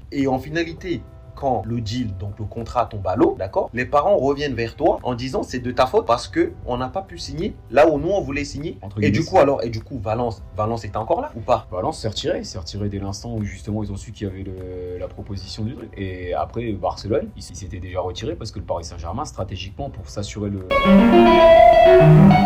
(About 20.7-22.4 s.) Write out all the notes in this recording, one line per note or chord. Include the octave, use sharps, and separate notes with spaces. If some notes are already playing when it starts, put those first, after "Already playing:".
C#5
G3
A#3
F4
E4
E5
F5
E5
F#4
D#3
G2
F#5